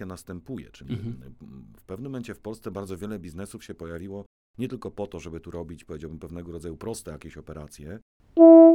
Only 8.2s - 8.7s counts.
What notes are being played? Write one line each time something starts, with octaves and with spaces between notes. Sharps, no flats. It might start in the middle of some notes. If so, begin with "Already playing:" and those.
E4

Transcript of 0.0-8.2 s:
następuje, czyli w pewnym momencie w Polsce bardzo wiele biznesów się pojawiło nie tylko po to, żeby tu robić, powiedziałbym, pewnego rodzaju proste jakieś operacje,